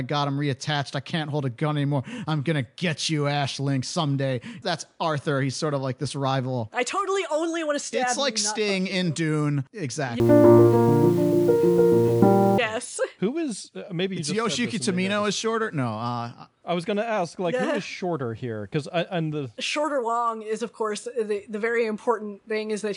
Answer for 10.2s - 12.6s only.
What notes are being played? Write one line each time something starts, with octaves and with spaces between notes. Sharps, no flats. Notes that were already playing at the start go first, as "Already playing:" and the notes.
Already playing: A#2
D4
A#2
A#3
A#3
D3
F3
D4
F3
A#4
F3
A#4
A#2
A#2
G3